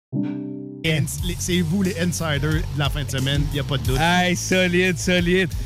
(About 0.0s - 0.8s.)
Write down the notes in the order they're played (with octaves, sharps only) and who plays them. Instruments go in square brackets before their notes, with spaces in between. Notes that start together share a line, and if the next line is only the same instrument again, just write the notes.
[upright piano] C3 G3 D4